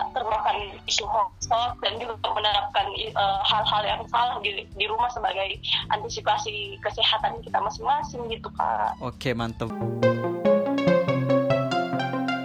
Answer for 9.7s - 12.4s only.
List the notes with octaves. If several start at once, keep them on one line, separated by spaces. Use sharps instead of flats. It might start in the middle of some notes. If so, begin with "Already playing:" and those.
Already playing: G#3 G4
A#2
A#2 C5
F3
G#3 C#5
C#4
C#5
F3 C5
C3 C#5
C4 C#5
C3 E5
F3 F5
C3
G5
C4
F5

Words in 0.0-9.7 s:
termakan isu hoax dan juga menerapkan eh, hal-hal yang salah di, di rumah sebagai antisipasi kesehatan kita masing-masing gitu kak Oke, mantep